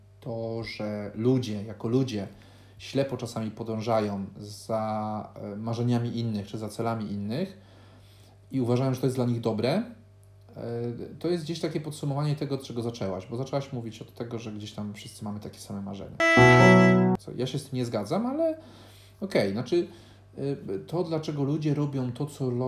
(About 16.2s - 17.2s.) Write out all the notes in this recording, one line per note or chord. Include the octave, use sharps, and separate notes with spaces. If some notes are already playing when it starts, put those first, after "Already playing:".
Already playing: E4
B2
F#3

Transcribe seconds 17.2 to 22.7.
Co ja się z tym nie zgadzam, ale okej, znaczy y, to, dlaczego ludzie robią to, co